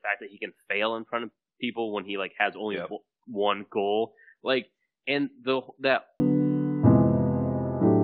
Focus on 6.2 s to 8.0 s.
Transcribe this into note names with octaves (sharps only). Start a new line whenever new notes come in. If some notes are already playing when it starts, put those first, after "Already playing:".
Already playing: D3 F#3 B3
F2 C3 E3 G#3 B3
A2 F#3 A3 D4 G4